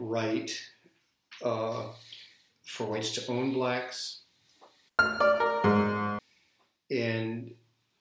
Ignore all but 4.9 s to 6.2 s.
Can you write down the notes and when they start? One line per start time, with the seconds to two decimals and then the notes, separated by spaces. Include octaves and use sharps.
4.99 F6
5.20 D5
5.40 A#4
5.64 G#2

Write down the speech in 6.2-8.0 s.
And